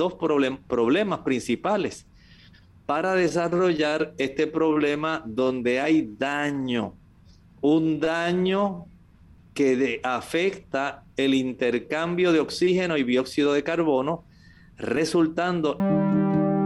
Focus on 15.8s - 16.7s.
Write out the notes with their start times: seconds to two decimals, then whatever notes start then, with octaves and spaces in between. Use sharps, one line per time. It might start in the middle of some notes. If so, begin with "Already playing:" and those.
Already playing: G3
15.89 D#3
16.12 D#3
16.33 D#3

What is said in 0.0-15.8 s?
dos problemas principales para desarrollar este problema donde hay daño, un daño que afecta el intercambio de oxígeno y dióxido de carbono resultando